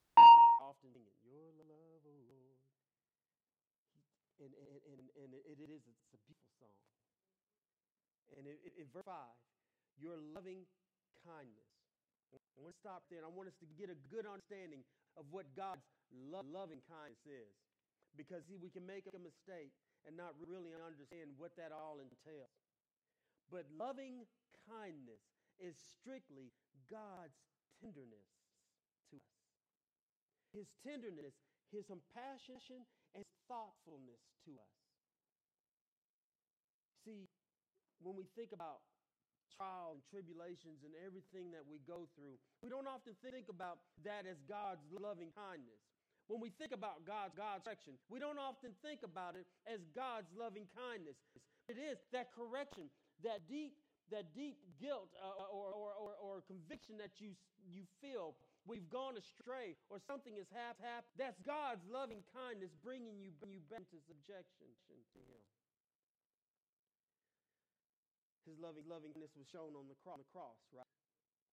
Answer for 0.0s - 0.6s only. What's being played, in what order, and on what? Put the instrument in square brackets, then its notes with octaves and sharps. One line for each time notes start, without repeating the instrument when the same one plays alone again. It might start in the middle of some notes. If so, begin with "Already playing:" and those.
[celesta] A#5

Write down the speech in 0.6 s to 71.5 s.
often sing it, Your love, oh Lord. And, and, and, and it, is, it's a beautiful song. And in verse 5, your loving kindness. I want to stop there I want us to get a good understanding of what God's lo- loving kindness is. Because see, we can make a mistake and not really understand what that all entails. But loving kindness is strictly God's tenderness to us. His tenderness, his compassion, and his thoughtfulness to us. See, when we think about trials and tribulations and everything that we go through, we don't often think about that as God's loving kindness. When we think about God's God's correction, we don't often think about it as God's loving kindness. It is that correction, that deep, that deep guilt uh, or, or, or, or, conviction that you, you feel we've gone astray or something has happened. That's God's loving kindness bringing you, you back into subjection to Him. His loving lovingness was shown on the cross, the cross, right?